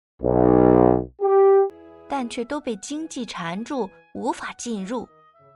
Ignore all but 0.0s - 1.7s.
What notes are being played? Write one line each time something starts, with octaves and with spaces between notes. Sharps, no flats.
B1
G4